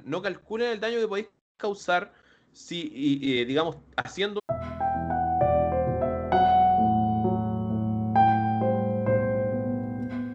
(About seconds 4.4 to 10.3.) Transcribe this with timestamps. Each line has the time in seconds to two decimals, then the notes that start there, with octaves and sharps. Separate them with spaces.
4.49 E1 E5
4.80 G5
4.94 E2
5.10 F#5
5.41 E1 D5
5.72 C5
5.87 E1
6.01 E5
6.32 F#3 F#5
6.78 A2
7.24 F#3
7.70 A2
8.16 A2 G5
8.61 G3 C5
9.06 B1 C5
9.52 B3
9.98 B3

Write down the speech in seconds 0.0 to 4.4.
no calculan el daño que podéis causar si, y- y, digamos, haciendo